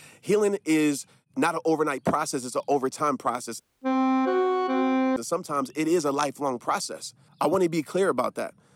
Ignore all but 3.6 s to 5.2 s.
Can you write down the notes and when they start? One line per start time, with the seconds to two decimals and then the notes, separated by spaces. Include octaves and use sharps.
3.84 C4
4.26 F#4
4.68 C4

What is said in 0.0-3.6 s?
Healing is not an overnight process, it's an overtime process.